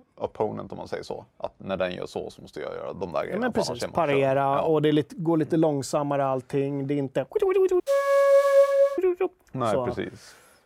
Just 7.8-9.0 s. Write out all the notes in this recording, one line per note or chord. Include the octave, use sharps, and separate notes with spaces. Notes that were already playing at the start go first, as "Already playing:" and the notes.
C#5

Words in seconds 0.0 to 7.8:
Opponent om man säger så. Att när den gör så så måste jag göra de där Ja, grejerna. men precis, parera. Ja. och det lite, går lite långsammare allting. Det är inte...